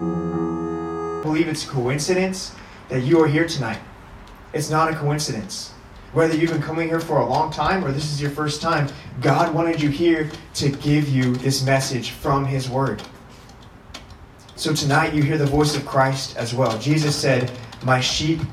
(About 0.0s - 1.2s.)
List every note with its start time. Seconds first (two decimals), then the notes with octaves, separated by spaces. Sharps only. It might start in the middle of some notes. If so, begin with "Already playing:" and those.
Already playing: E2 F3 G#4
0.12 E2
0.32 E2